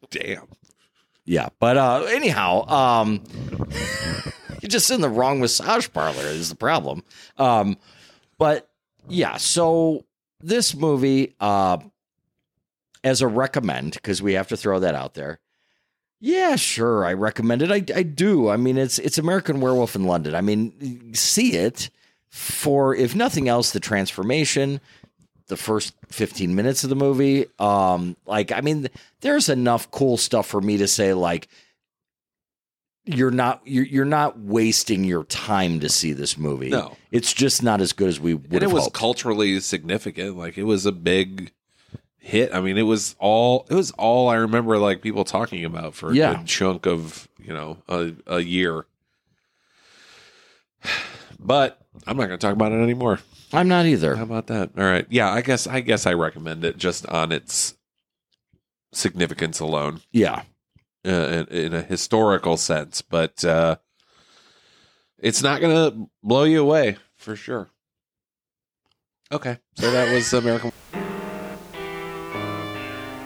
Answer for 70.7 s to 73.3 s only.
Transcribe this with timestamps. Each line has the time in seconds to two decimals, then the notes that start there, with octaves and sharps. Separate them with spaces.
70.93 G2 D#3 F3 G3 G#3
71.74 E3 G4
72.32 G#2 D5 C#7
72.75 C3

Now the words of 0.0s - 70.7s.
Damn. yeah, but uh, anyhow, um, you're just in the wrong massage parlor is the problem. Um, but yeah, so this movie, uh, as a recommend, because we have to throw that out there. Yeah, sure, I recommend it. I, I do. I mean, it's it's American Werewolf in London. I mean, see it for if nothing else, the transformation, the first fifteen minutes of the movie. Um, like, I mean, there's enough cool stuff for me to say like you're not you're, you're not wasting your time to see this movie. No. it's just not as good as we would and it was hoped. culturally significant. Like it was a big hit. I mean, it was all it was all I remember like people talking about for a Yeah. good chunk of you know a, a year. But I'm not going to talk about it anymore. I'm not either. How about that? All right. Yeah, I guess I guess I recommend it just on its significance alone, Yeah. uh, in, in a historical sense. But uh, it's not going to blow you away for sure. Okay, so that was American